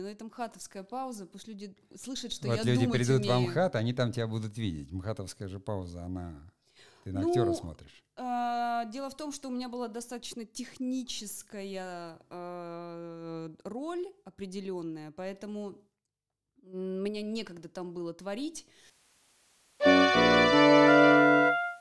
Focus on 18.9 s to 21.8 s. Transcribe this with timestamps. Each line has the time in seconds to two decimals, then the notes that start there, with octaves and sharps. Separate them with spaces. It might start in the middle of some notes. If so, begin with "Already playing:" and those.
19.85 F#2 F#4 D5
20.15 A#1 B4 E5
20.52 D3 A4
20.87 F5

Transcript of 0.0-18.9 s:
но это МХАТовская пауза, пусть люди слышат, что вот я люди думать придут умею. в МХАТ, они там тебя будут видеть. МХАТовская же пауза, она... Ты на ну, актера смотришь. Э, дело в том, что у меня была достаточно техническая э, роль определенная, поэтому мне некогда там было творить,